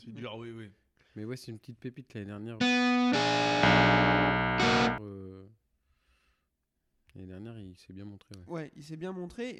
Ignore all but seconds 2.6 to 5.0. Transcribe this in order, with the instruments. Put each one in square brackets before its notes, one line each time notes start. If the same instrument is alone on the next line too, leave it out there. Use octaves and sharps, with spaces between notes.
[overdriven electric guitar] B3
D4 G#4
[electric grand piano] B1
[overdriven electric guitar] A#3 F#4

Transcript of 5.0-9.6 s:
euh, L'année dernière, il s'est bien montré. Ouais. Ouais, il s'est bien montré.